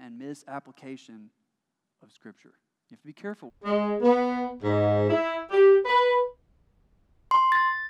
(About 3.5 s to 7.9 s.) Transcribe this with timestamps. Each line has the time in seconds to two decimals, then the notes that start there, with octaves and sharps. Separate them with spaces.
3.65 G#3
4.01 B3
4.62 G#2
5.09 E4
5.51 G4
5.86 B4
7.31 C6
7.52 A6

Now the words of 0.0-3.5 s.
and misapplication of Scripture. You have to be careful